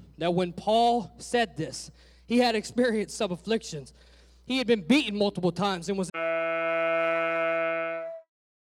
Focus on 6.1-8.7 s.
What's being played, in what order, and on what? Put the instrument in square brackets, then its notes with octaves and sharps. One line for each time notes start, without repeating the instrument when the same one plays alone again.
[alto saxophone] E3 [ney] E5